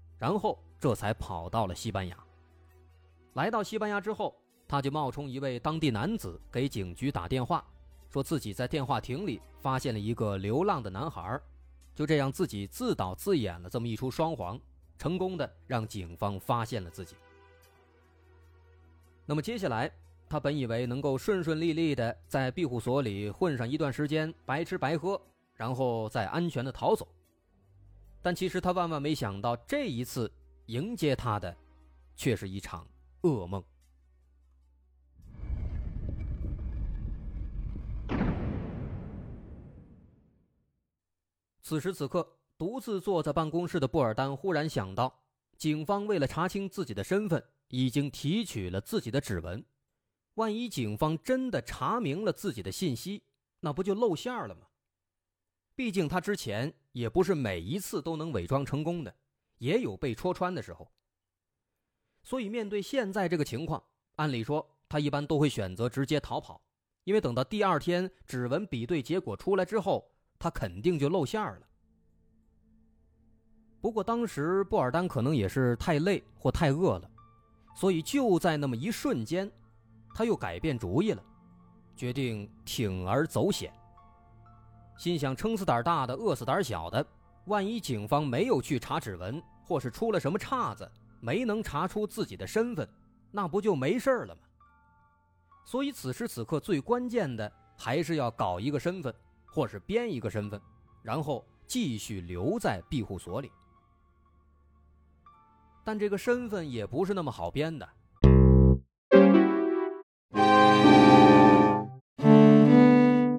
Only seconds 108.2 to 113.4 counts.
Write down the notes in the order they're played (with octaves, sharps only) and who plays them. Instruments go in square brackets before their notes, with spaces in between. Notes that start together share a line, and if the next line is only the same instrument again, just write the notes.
[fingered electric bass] C2
[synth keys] G3 A#3 C#4 G4 C5 C#5
E4 F#4 G4
[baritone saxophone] G#2 [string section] C3 G4 G5 [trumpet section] C5
[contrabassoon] D2 [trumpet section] F4 D5 A5
[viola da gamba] D3 A3
B3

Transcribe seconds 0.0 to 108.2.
然后这才跑到了西班牙。来到西班牙之后，他就冒充一位当地男子给警局打电话。说自己在电话亭里发现了一个流浪的男孩，就这样自己自导自演了这么一出双簧，成功的让警方发现了自己。那么接下来，他本以为能够顺顺利利的在庇护所里混上一段时间，白吃白喝，然后再安全的逃走。但其实他万万没想到，这一次迎接他的，却是一场噩梦。此时此刻，独自坐在办公室的布尔丹忽然想到，警方为了查清自己的身份，已经提取了自己的指纹。万一警方真的查明了自己的信息，那不就露馅了吗？毕竟他之前也不是每一次都能伪装成功的，也有被戳穿的时候。所以面对现在这个情况，按理说他一般都会选择直接逃跑，因为等到第二天指纹比对结果出来之后。他肯定就露馅了。不过当时布尔丹可能也是太累或太饿了，所以就在那么一瞬间，他又改变主意了，决定铤而走险。心想撑死胆大的，饿死胆小的，万一警方没有去查指纹，或是出了什么岔子，没能查出自己的身份，那不就没事了吗？所以此时此刻最关键的还是要搞一个身份。或是编一个身份，然后继续留在庇护所里。但这个身份也不是那么好编的，